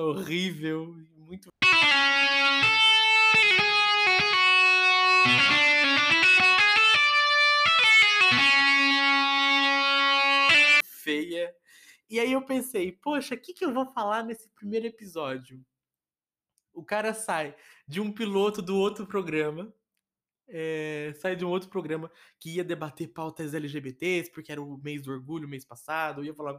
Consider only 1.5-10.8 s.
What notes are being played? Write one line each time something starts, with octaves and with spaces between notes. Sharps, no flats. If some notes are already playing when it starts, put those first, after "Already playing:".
F#4
E4
D4
C#4
A4
A4
G#4
F#4
G#4
F#4
G#4
F#4
B3
C#4
D4
C#4
D4
E4
F#4
F#4
G#4
A4
D5
E5
B4
A4
G#4
F#4
B3
C#4
E4
D4